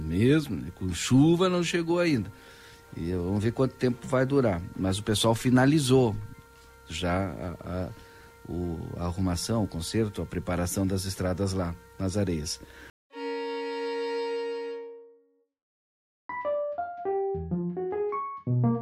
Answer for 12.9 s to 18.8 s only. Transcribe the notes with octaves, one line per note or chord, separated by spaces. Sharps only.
C#4 A#4
B5
D5
F5
G4
E2
F3
F#4
G#4
C#6
B2
A#3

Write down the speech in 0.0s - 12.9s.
mesmo, né? com chuva não chegou ainda. E vamos ver quanto tempo vai durar. Mas o pessoal finalizou já a, a, o, a arrumação, o conserto, a preparação das estradas lá nas areias.